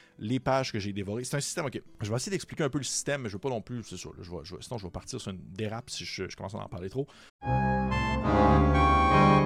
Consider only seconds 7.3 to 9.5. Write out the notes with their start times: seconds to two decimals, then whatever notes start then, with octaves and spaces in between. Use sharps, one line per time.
7.42 C2 G#5
7.91 A2 A5 C6
8.23 D2 G#2 G#3 C#4 G4 F5
8.74 E2 G5 C#6
9.08 D3 G3 G#4 C5 D#5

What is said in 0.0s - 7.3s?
les pages que j'ai dévorées. C'est un système, ok, je vais essayer d'expliquer un peu le système, mais je ne veux pas non plus, c'est sûr, je sinon je vais partir sur une dérape si je, commence à en parler trop.